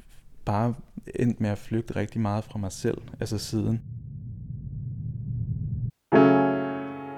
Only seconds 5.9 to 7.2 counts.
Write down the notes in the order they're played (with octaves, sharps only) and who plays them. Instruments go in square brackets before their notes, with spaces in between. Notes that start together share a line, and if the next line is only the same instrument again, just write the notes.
[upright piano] C#3 F#3 A3 C#4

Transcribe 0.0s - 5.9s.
bare endt med at flygte rigtig meget fra mig selv, altså siden.